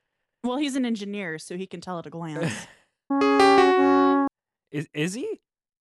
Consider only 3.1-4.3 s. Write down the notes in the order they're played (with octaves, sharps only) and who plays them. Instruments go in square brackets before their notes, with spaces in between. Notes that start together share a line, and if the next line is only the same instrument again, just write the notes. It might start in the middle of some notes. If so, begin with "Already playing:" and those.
Already playing: [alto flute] C#4
[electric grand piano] G#4
G4
F#4
[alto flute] C#4